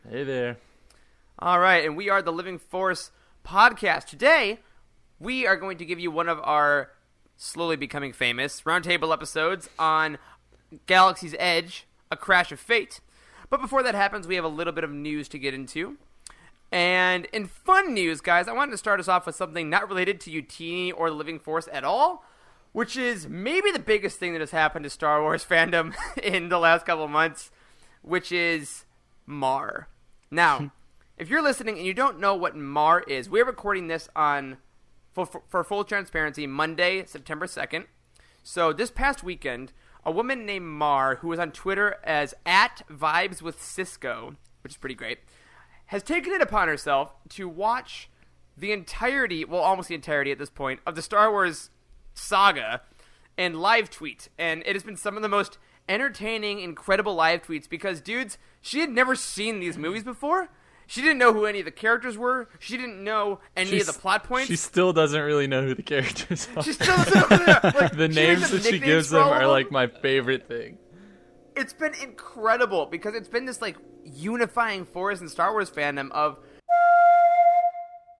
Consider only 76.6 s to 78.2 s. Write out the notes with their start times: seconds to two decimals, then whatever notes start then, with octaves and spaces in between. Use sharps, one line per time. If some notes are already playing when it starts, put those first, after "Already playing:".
76.70 F5